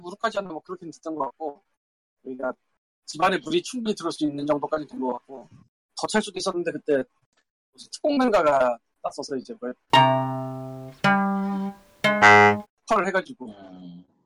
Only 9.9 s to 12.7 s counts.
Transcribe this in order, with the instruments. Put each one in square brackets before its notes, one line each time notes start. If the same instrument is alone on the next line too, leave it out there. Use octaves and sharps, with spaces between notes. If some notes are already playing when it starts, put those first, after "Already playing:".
[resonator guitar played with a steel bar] C3 A#5
G3
G#3
[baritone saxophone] G#2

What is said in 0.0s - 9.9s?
무릎까지 왔나? 뭐 그렇게 됐던 것 같고 그러니까 집안에 물이 충분히 들어올 수 있는 정도까지 된 것 같고 더 찰 수도 있었는데 그때 무슨 특공맹가가 땄어서 이제 뭐